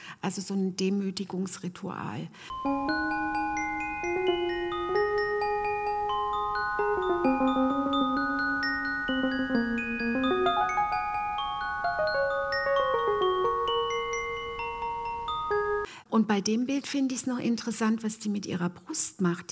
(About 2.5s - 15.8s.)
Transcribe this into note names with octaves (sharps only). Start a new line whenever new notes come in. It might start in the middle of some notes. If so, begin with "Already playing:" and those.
Already playing: C6
C#4 G#5
D#4 F#6
G#5
G#5
C7
D#7
F4 C7
F#4
F4 F#7
A#6
D#6
F#4
G#4 A#6
A#6
G#5
G#5
G#5
C6
D#6
F#6
G#4 A#5
F#4
D#6
F4
C4 G#5
C4
D#6
C4
C#4 D#6
C#4
D#6
C4
C#4 F#6
F#6
A#6
F#6
C4 F#7
C4
G#6
C4
C4
A#3 G#6
D#7
A#3 G#6
C4
D#6
F#4
F5 D#6
G#5
F#5
C#7
G#5
F#5 G#5
G#5
C#6
F#6
F5 F#6
D#5
F#6
C#5
D#6
A#6
C#5
C5 C#6
A#4 C#6
G#4
F#4 C#6
A#4 C#6
A#4 F#7
C7
C7
F#7
A#5
A#5
A#5
D#6
G#4 G#6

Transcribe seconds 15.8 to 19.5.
Und bei dem Bild finde ich es noch interessant, was die mit ihrer Brust macht.